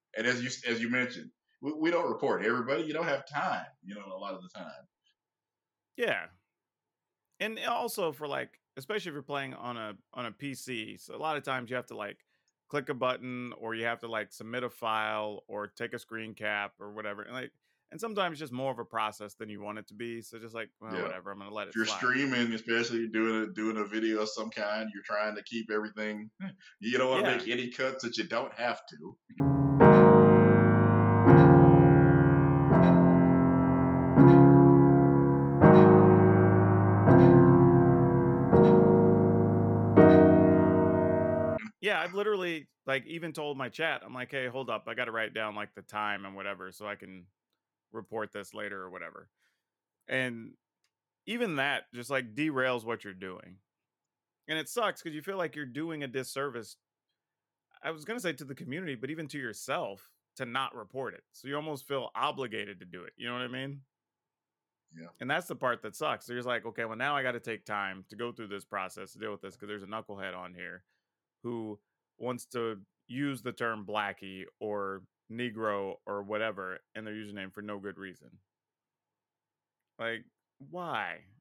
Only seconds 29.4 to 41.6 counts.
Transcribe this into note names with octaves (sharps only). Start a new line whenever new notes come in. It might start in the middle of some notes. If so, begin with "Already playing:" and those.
Already playing: F1 D#2 C#3
G#1 G#2 D#3 F#3 A#3
D#2 C#3 F3
F1 F2 C3
C#2 C#3 F3
G#1 G#2 D#3 F#3
C#2 C3 F3
G#1 G#2 F#3 A#3
F#2 D#3 A#3 D#4 F#4